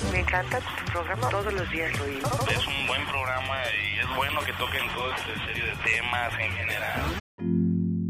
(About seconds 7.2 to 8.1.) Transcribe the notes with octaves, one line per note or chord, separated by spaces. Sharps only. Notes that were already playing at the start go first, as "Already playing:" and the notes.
G2 F3 A3 C4 F4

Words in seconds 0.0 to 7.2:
Me encanta tu programa, todos los días lo oigo. Es un buen programa y es bueno que toquen todo este serie de temas en general.